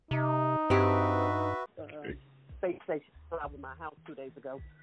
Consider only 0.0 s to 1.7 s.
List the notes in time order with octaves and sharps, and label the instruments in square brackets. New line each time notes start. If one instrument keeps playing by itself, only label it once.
[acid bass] C3 [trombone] D#4
[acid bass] G2 [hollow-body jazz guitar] C4 G4 [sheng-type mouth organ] F#4 B4 E5